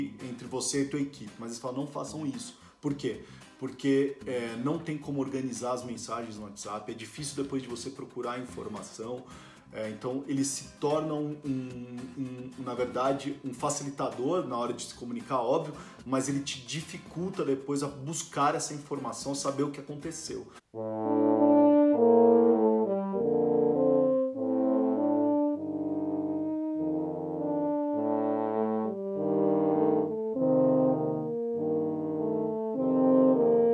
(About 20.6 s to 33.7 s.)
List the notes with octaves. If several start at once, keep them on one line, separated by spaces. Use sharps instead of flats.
A2
D4
D4
A2 A#3
A3
G3
F2 D3 A#3
C4
A2 C4
D4
G2 D3 D#4
F2 D#3
D4
A2
A3
G3
G2 D#3
A3
A3
F2 C3 D#3 C4
A#3
G2 D#3
A3
F2 C3 D#3 C4
A#3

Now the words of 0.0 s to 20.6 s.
entre você e tua equipe, mas eles falam, não façam isso. Por quê? Porque é, não tem como organizar as mensagens no WhatsApp, é difícil depois de você procurar informação, é, então ele se torna um, um, na verdade, um facilitador na hora de se comunicar, óbvio, mas ele te dificulta depois a buscar essa informação, saber o que aconteceu.